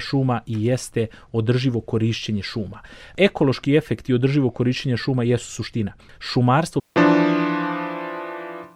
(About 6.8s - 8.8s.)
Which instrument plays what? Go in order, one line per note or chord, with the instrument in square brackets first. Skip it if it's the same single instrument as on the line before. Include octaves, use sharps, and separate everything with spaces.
[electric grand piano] E3 F3 D4